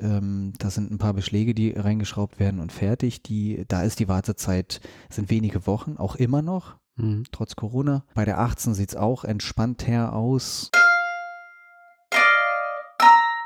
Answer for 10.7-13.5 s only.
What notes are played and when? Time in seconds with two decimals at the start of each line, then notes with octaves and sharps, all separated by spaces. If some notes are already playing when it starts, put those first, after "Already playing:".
10.74 F5
12.12 D5 D#5 F5
13.00 A#5 E6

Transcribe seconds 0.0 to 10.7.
Ähm, da sind ein paar Beschläge, die reingeschraubt werden und fertig. Die, da ist die Wartezeit, sind wenige Wochen, auch immer noch Mhm. trotz Corona. Bei der 18 sieht's auch entspannter aus.